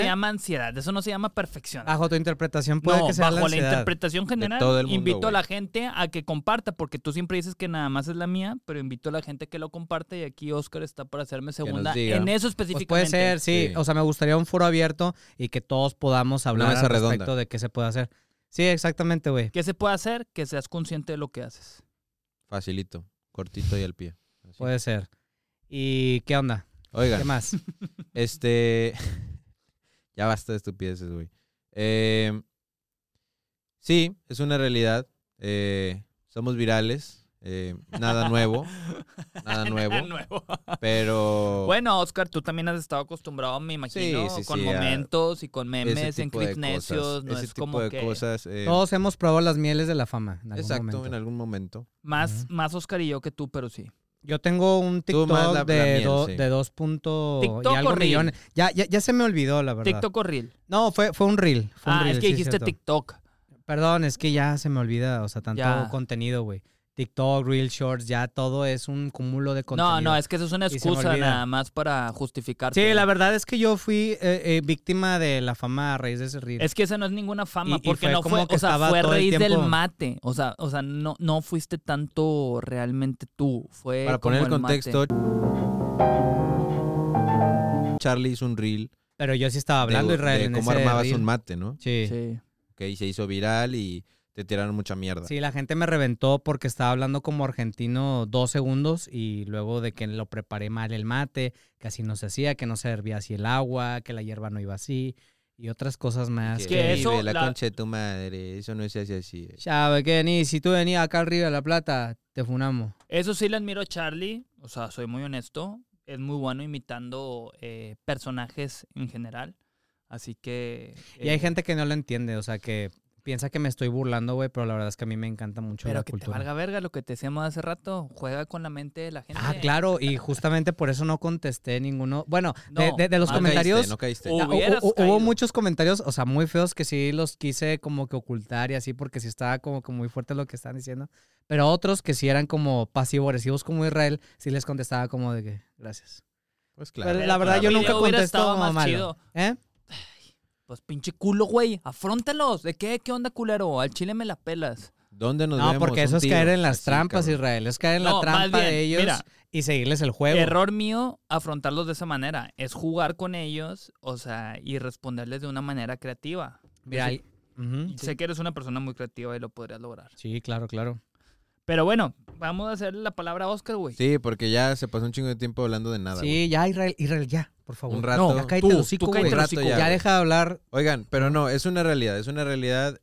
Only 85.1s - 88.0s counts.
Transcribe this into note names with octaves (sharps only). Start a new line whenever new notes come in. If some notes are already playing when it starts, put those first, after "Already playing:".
Already playing: C2 A#2 F#3
A3
C2
C2
C2
D2 D#5 G5
C3
D#3
D2
D#3
D#3
A2 G5
A5
A2
D#5 G5
A2
D3